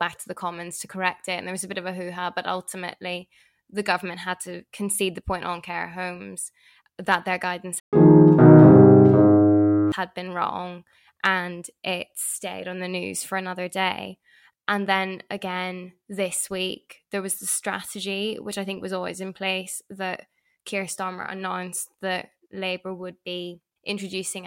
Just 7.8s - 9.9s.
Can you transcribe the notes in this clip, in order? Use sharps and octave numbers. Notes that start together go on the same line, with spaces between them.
D#3 F3 A#3 G#4
B2 D#3 F#3
G#2 C3 G3
G#2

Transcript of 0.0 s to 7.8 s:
back to the Commons to correct it. And there was a bit of a hoo ha, but ultimately the government had to concede the point on care homes that their guidance